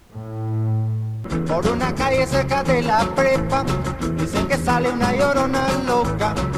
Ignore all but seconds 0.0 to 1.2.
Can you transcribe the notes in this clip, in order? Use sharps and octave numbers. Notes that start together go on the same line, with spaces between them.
A2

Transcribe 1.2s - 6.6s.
Por una calle cerca de la prepa, dicen que sale una llorona loca.